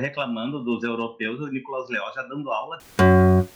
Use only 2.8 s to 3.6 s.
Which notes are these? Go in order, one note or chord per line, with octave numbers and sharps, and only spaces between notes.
F#2